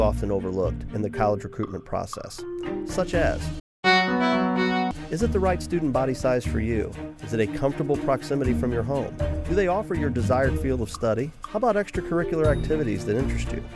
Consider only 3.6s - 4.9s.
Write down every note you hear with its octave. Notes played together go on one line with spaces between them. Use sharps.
F#3 F#4
B3
E4
F#3
F#3 F#4